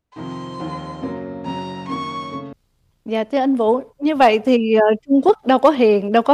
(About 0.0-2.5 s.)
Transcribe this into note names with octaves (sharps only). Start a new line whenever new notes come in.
F2 C3 D#3 C6
F1 D#2 D#3
F#2 C#3 F#3 A#3
F#1 F#2 C#3 F#3 A#5
F#2 D#3 A#3 C#4 C#6
C#3 A3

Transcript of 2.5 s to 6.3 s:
Dạ thưa anh Vũ, như vậy thì uh, Trung Quốc đâu có hiền, đâu có